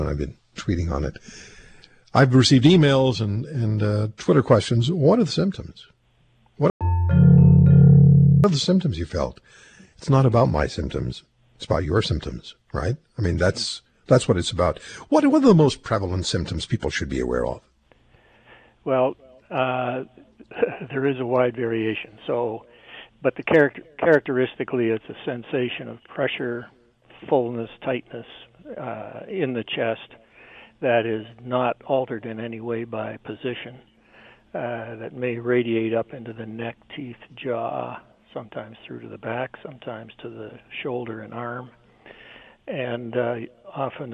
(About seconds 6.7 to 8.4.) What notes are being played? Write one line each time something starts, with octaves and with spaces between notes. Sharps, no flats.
F2
C#3 F3
F2
C#3 F3